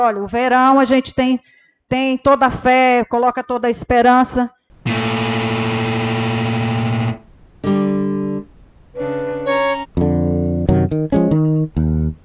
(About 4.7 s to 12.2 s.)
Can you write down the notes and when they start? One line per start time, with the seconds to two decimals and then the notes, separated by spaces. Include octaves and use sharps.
4.87 A#2 A3
7.64 D3 G3
8.95 C#3 D4 B4
9.46 C#4 C#5 A#5
9.97 F2 D3
10.69 F#2 C3 D#3 F#3
10.91 D#3
11.12 F3 G#3 C#4
11.31 D#3
11.77 D#2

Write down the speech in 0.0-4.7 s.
Olha, o verão a gente tem, tem toda a fé, coloca toda a esperança